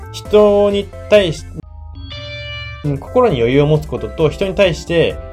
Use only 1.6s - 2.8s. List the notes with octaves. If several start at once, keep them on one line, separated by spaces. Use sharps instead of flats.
G#1 D#2
E2 G2 C#4
D2 G2 A#2 D5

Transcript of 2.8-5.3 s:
心に余裕を持つことと人に対して、